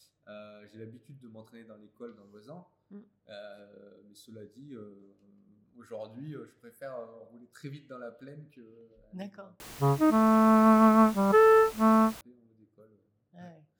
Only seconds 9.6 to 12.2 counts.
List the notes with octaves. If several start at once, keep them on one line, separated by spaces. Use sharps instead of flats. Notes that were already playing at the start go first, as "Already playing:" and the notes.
C#3
D#4
A3
G3
A4
A3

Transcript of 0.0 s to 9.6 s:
Euh, J'ai l'habitude de m'entraîner dans l'école dans le voisin. Mm. Euh, mais cela dit, euh, aujourd'hui, euh, je préfère rouler très vite dans la plaine que D'accord.